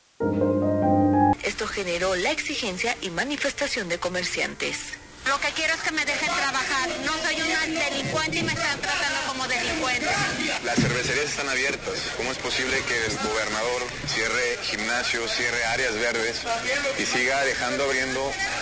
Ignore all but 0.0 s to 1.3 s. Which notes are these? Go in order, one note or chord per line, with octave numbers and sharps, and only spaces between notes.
G2 F3 G#3 C4 D#4 A#4
C5
D#5
G2 F3 G#3 C4 D#4 G5
G#5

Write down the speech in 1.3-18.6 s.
Esto generó la exigencia y manifestación de comerciantes. Lo que quiero es que me dejen trabajar. No soy una delincuente y me están tratando como delincuente. Las cervecerías están abiertas. ¿Cómo es posible que el gobernador cierre gimnasios, cierre áreas verdes y siga dejando abriendo